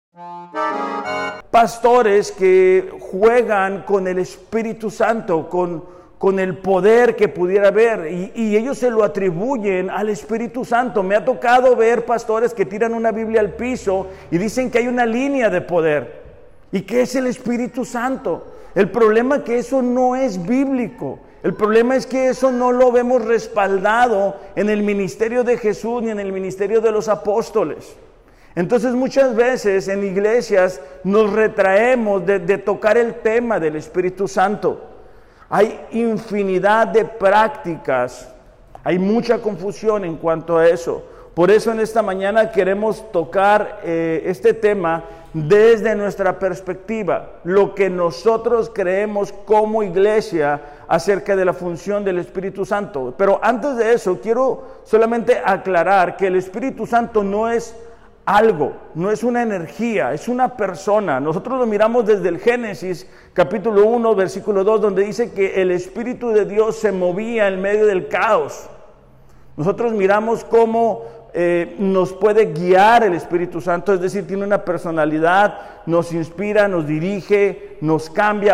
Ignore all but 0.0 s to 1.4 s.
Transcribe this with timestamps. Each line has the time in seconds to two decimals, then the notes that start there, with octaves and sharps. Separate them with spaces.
0.15 F3
0.54 D#4 G4 A4 D5
0.70 G3 A3 A#3 C#4 G#4
1.04 F#2 C#3 G#3 F#5 F6